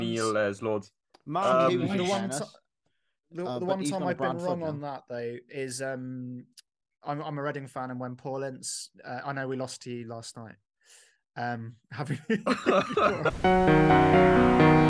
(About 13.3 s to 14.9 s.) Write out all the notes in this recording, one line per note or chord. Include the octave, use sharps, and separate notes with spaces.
F#3 F#5
D#3
F#2 F#5
F#3 F5
B3
D#3